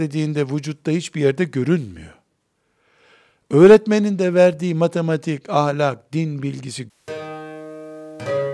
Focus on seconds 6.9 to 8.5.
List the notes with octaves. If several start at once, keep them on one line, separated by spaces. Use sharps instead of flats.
D#3
B2
C#3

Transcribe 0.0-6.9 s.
dediğinde vücutta hiçbir yerde görünmüyor. Öğretmenin de verdiği matematik, ahlak, din bilgisi